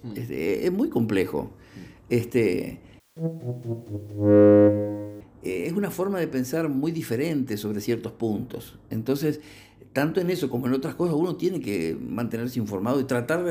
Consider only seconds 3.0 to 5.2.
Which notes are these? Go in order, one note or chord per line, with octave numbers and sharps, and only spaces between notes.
E3
B2
A#2
G#2
G#2